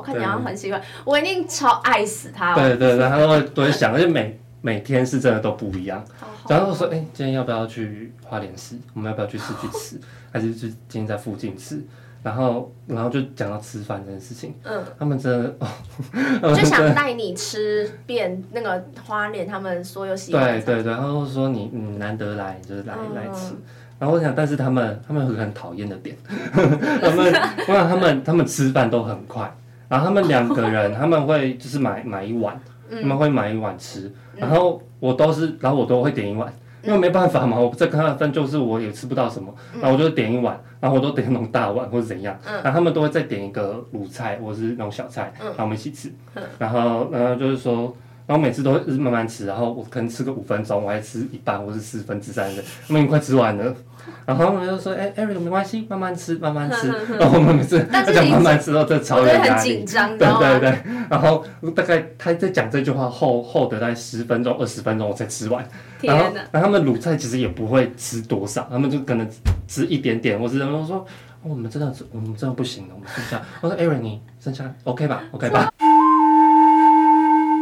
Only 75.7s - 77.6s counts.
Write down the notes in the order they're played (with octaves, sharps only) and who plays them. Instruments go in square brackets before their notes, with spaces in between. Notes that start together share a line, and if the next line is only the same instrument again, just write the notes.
[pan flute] D#4 [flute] A5
[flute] C6
A5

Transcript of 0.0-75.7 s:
我看你好像很喜欢，我一定超爱死他。对对对，他都会都会想，而且每每天是真的都不一样。然后说，哎、欸，今天要不要去花莲市？我们要不要去市区吃？还是去今天在附近吃？然后然后就讲到吃饭这件事情，嗯，他们真的哦， 就想带你吃遍那个花莲他们所有喜欢对对对，然后说你你难得来就是来、嗯、来吃，然后我想，但是他们他们有个很讨厌的点， 他们我想他们他们吃饭都很快，然后他们两个人 他们会就是买买一碗。他们会买一碗吃，然后我都是，然后我都会点一碗，因为没办法嘛，我再跟他分就是我也吃不到什么，然后我就点一碗，然后我都点那种大碗 或者怎样，然后他们都会再点一个卤菜或者是那种小菜，然后我们一起吃，然后然后就是说，然后每次都会慢慢吃，然后我可能吃个五分钟，我还吃一半或是四分之三的， 他们已经快吃完了。然后他们就说：“哎、欸、，Eric，没关系，慢慢吃，慢慢吃。”然后我们每次他讲慢慢吃，然后这超有压力，对对对。然后大概他在讲这句话后后的大概十分钟、二十分钟我才吃完。然后，然后他们卤菜其实也不会吃多少，他们就可能吃一点点，或是他们说。我们真的，我们真的不行了。我们剩下，我说，Aaron，你剩下 OK 吧？OK 吧？